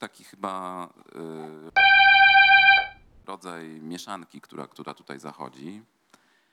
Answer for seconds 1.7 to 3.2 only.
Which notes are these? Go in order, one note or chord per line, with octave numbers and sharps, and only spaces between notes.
G5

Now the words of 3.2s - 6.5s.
rodzaj mieszanki, która, która tutaj zachodzi.